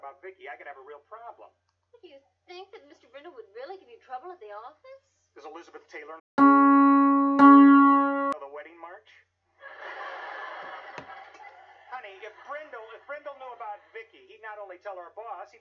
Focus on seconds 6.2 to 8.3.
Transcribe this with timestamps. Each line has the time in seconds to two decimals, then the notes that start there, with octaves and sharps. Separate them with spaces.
6.38 C#4
7.39 C#4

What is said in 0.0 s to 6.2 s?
about Vicky, I could have a real problem. Do you think that Mr. Brindle would really give you trouble at the office? Does Elizabeth Taylor